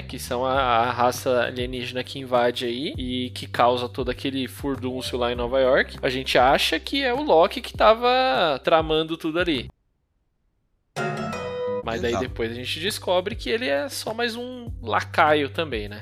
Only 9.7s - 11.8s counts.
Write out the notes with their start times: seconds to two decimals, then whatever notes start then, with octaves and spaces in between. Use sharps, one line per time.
10.96 D3 G#3 A3 F#4 F5
11.17 F#1 E5
11.33 B4 D#5
11.67 G#2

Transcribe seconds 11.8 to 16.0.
Mas Exato. daí depois a gente descobre que ele é só mais um lacaio também, né?